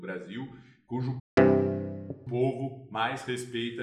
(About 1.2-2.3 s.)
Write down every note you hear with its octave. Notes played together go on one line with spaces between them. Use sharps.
G2 C3 E3